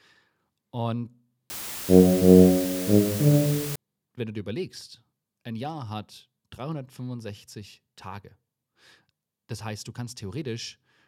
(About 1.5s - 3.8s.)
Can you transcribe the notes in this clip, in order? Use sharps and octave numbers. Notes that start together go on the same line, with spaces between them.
F#2
F#2
G#2
D3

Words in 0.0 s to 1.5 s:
Und